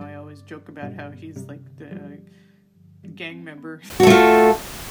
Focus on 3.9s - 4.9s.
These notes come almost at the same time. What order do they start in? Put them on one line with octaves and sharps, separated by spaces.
F#4 A4 A3 F4